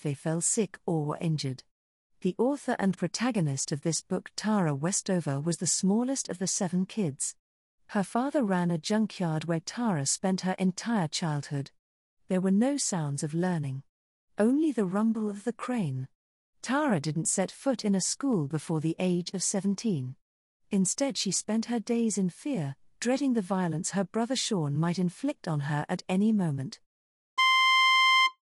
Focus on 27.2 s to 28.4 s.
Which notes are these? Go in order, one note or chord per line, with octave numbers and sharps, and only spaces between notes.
C6